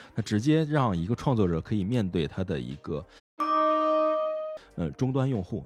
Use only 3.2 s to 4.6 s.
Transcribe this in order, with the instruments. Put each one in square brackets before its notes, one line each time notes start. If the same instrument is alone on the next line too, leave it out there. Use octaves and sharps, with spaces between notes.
[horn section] D#4 [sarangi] D#5 [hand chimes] D6